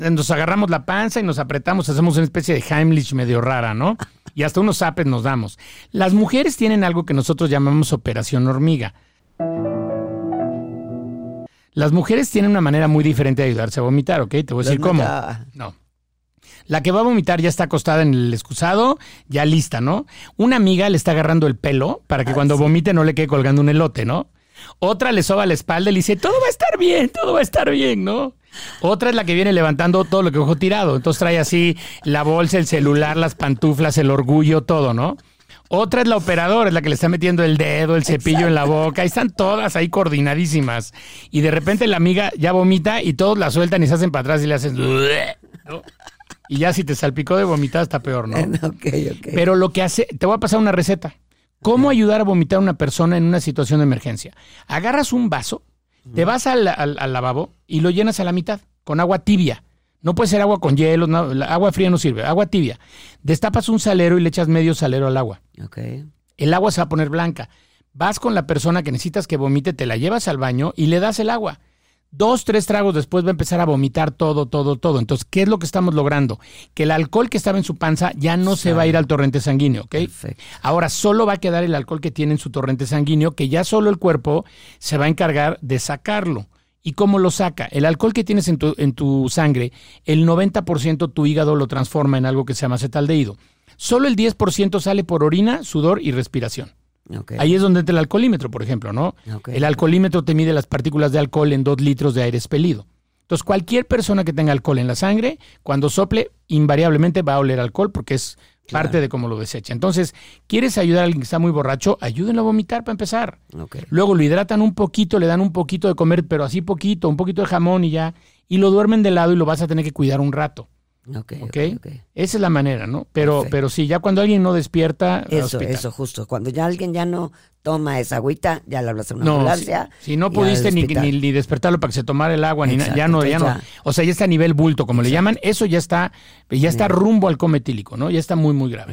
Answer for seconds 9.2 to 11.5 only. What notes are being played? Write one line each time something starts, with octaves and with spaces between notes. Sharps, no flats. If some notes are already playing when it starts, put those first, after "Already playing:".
E3 E5
A2
D5
A2
A2 C#5
A2
E3
F#5
B2 E5
B2
B2
B2
B2
B2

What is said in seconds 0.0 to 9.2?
eh, nos agarramos la panza y nos apretamos, hacemos una especie de Heimlich medio rara, ¿no? Y hasta unos zapes nos damos. Las mujeres tienen algo que nosotros llamamos operación hormiga.